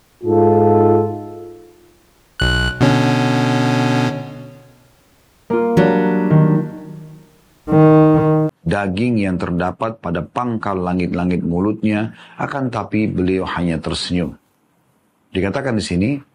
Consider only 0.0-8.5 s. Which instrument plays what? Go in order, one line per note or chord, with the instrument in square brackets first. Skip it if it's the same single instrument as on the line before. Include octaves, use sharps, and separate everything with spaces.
[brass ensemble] G#2 F4 A4
[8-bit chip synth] B1 F#6
B2 D3 C#4
[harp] A#3 F4
[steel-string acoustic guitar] F#3 G3 D4
[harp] D#3
[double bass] D#3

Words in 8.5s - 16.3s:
daging yang terdapat pada pangkal langit-langit mulutnya, akan tapi beliau hanya tersenyum. Dikatakan di sini,